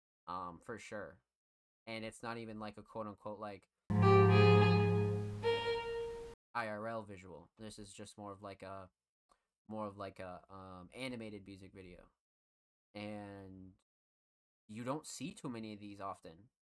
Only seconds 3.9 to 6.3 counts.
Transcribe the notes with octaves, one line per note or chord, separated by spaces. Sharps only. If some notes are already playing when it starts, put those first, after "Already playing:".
Already playing: G#2 F3
G4
G#4
A#4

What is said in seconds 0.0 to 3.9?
Um for sure. And it's not even like a quote unquote like